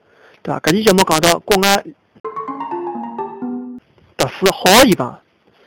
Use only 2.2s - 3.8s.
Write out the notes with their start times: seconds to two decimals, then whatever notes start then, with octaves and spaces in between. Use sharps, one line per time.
2.24 A4 C6
2.36 C#6
2.48 C#4 C6
2.60 A#5
2.71 F4 A5
2.87 G#5
2.95 A#3
3.03 A#5
3.18 G4 A5
3.42 B3